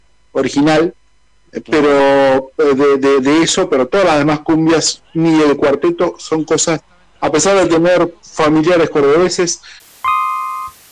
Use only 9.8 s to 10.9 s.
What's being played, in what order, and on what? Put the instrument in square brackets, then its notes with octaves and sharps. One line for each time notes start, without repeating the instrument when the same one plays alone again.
[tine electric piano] C6 D6 D#6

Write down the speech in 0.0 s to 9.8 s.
original, pero eh, de, de- de eso, pero todas las demás cumbias, ni el cuarteto, son cosas, a pesar de tener familiares cordobeses,